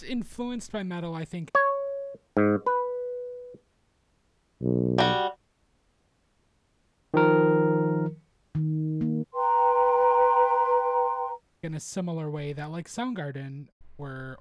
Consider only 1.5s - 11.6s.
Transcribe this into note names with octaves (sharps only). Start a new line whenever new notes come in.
C#5
G#2
B4
B1
G3 F#4
D#3 F3 A#4
D#3
A#3
B4 G5 A#5 C6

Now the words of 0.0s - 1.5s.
influenced by metal, I think,